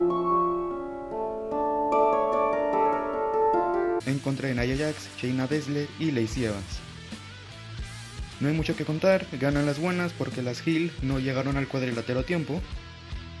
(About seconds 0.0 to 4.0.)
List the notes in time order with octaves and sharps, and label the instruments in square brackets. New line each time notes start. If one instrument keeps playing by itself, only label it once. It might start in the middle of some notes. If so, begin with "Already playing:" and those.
Already playing: [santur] F3 C#4 E5
C#6
G3
C#4
A3
D4
A3 D5
C#5
D4 D5
A#4
G3 A4
C#5
A#4
D4 A4
A4
E4 F4
G4